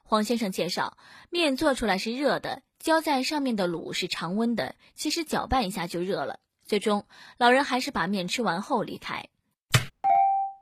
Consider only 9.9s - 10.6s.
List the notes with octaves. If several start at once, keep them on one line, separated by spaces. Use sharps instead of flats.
G5
F5
G5